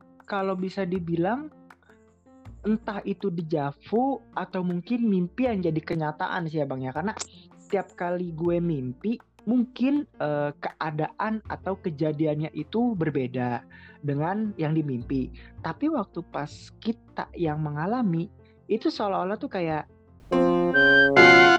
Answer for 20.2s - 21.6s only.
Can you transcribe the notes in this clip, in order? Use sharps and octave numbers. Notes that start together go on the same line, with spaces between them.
F3 C4
C#3 G6
B2 F3 F4 G#4 F#5 C7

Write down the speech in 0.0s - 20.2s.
kalau bisa dibilang entah itu dejavu atau mungkin mimpi yang jadi kenyataan sih ya ya. Karena setiap kali gue mimpi mungkin eh, keadaan atau kejadiannya itu berbeda dengan yang dimimpi. Tapi waktu pas kita yang mengalami itu seolah-olah tuh kayak